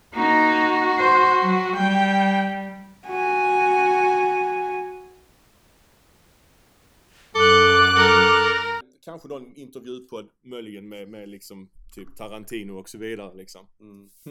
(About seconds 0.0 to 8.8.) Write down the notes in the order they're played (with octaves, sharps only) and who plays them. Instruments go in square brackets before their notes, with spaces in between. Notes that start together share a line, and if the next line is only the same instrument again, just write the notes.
[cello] A#3 D#4 [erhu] F#4
[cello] C5
F#3
[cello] G3 [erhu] G5
[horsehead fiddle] F#4 G#5
[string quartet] F#2 F#6 [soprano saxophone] A4 [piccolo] D6
[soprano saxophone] A4 [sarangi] A#4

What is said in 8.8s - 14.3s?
kanske någon intervjupodd möjligen med, med liksom typ Tarantino och så vidare liksom. Mm.